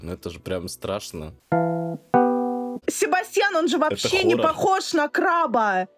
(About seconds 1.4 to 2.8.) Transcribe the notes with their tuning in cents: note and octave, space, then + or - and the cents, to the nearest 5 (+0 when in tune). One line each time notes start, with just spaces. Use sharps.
E3 +20 F5 +0 A5 +15
B3 -5 G4 +0 F#5 +0